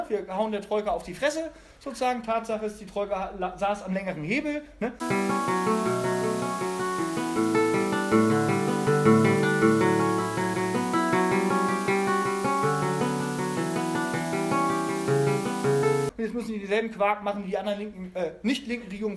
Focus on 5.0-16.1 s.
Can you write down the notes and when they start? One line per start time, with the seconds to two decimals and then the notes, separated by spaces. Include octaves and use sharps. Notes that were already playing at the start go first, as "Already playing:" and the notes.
Already playing: B3 E4
5.10 G3
5.29 C#4
5.48 F#3
5.66 A3
5.86 B2
6.04 F#3
6.23 A3
6.42 C#4
6.61 F#3
6.79 F#4
6.98 E3
7.17 B3
7.36 A2
7.55 A4
7.74 G3
7.92 D4
8.12 A2
8.30 D3
8.48 G3
8.68 B3
8.87 D3
9.05 A2
9.24 G3
9.43 D4
9.62 A2
9.81 F#3
9.99 C#4
10.18 E4
10.37 F#3
10.56 F#3
10.74 B3
10.93 E4
11.13 F#3
11.31 G3
11.50 C#4
11.68 G4
11.88 G3
12.07 F#4
12.25 G3
12.44 C#4
12.63 D3
12.82 F#3
13.01 B3
13.20 D4
13.39 F#3
13.57 E3
13.76 B3
13.95 D4
14.14 E3
14.33 G3
14.51 C#4
14.70 G4
14.89 G3
15.08 C#3
15.27 G3
15.45 B3
15.64 C#3
15.83 A4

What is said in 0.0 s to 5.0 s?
wir hauen der Troika auf die Fresse, sozusagen. Tatsache ist, die Troika saß am längeren Hebel. Ne?